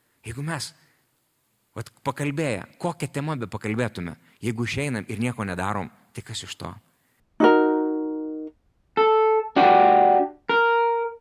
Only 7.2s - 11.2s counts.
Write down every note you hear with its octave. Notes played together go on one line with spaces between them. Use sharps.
D#4 F#4 A#4
A4
D4 F#4 G4
A#4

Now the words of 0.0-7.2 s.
jeigu mes vat, pakalbėję, kokią temą be pakalbėtume, Jeigu išeinam ir nieko nedarom, tai kas iš to?